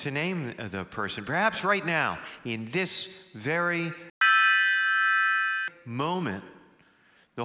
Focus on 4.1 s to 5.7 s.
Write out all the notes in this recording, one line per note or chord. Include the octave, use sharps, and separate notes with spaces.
E6 G6 A6 B6 D#7 F#7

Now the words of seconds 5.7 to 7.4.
moment, the